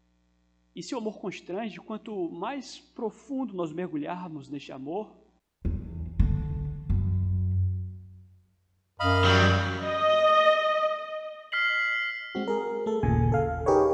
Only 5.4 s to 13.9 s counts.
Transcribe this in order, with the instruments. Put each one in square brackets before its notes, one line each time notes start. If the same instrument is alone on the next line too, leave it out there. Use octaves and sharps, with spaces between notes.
[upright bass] E2
D3
F#2
[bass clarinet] F#2 [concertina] D#5 F5 B5
[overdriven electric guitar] F#3 G3
[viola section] D#5
[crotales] F6 B6 C7 F#7
[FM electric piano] G#3 C4 F#4
G#4 A#4
A3 A4
G1 D#2 A#2 C#3 G#5
A4 F5
D#4 G4 G#4 A#4 B4 C#5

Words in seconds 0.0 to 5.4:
E se o amor constrange, quanto mais profundo nós mergulharmos neste amor,